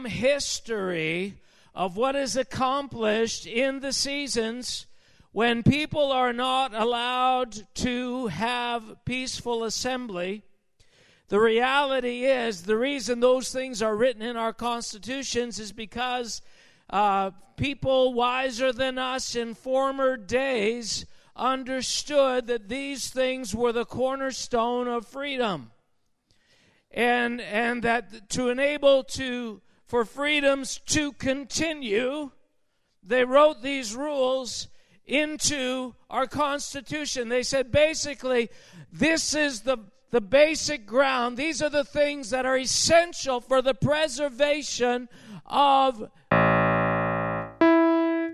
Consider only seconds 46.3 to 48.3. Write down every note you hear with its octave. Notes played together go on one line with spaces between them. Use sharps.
A1
E4